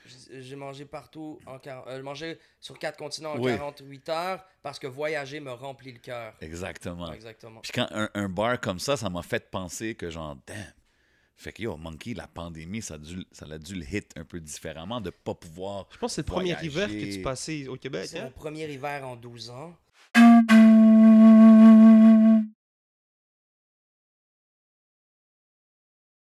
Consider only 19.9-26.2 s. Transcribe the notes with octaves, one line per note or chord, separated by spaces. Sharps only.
A#3
A3